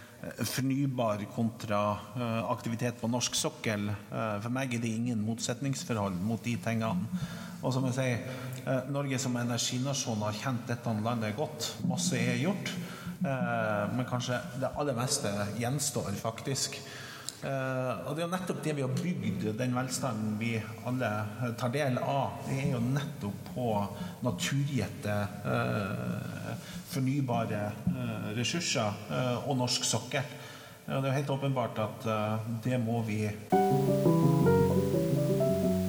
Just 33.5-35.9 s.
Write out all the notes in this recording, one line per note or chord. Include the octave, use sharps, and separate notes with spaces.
G3 F#5
C#3
G3 D5
E3
C#3
F#2
A#4
C#3
B4
G3
E3 C#5
C#3
D5
G3
E5
F#2
F#2 E5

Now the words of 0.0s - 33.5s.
fornybar kontra eh, aktivitet på norsk sokkel. Eh, for meg er det ingen motsetningsforhold mot de tingene. Og som jeg sier, Norge som energinasjon har kjent dette landet godt. Masse er gjort. Men kanskje det aller meste gjenstår, faktisk. Og det er jo nettopp det vi har bygd den velstanden vi alle tar del av. Det er jo nettopp på naturgitte fornybare eh, ressurser eh, og norsk sokkel. Det er jo helt åpenbart at eh, det må vi